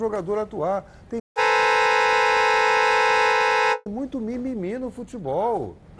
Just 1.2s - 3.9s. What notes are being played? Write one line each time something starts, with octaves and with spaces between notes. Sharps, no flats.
A4 B4 C5 G#5 A#5